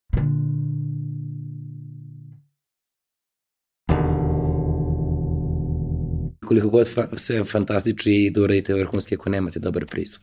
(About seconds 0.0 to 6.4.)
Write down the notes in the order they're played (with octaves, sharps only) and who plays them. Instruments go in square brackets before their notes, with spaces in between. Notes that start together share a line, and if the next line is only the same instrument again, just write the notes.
[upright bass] A#2 D3
[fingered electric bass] E1 D#2 D3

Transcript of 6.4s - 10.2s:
koliko god fa sve fantastično i da uradite vrhunski ako nemate dobar pristup.